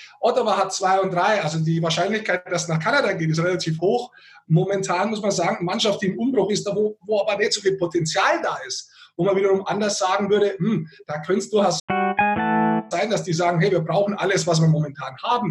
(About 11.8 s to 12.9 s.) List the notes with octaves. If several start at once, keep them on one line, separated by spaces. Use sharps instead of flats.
G3 F#4
G#3 G#5
E3 A3 F#5 A5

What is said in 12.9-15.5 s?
sein, dass die sagen, hey, wir brauchen alles, was wir momentan haben.